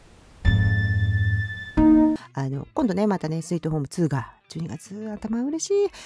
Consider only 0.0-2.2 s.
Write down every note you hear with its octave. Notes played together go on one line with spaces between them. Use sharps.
F2 G#2 A6
A#3 D#4 E4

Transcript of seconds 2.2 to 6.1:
あの、今度ね、またね、スイートホーム2が12月頭嬉しい。